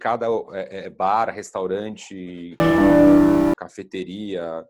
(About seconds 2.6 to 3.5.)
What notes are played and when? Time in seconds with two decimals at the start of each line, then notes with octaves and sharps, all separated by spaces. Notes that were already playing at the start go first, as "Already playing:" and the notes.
Already playing: G2 E3 D5
2.78 G2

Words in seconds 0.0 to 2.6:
cada é, é bar, restaurante,